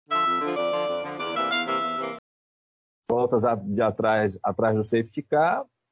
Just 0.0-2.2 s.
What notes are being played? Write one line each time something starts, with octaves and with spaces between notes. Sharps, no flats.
D3 F3 E5
F2
D3 F3
F2 D5
D3 F3
F2
D3 F3
E2 D5
C3 E3 A#3 E5
E2 F5
C3 E3 A#3 E5
E2
C3 E3 A#3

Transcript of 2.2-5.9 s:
Voltas de atrás, atrás do safety car,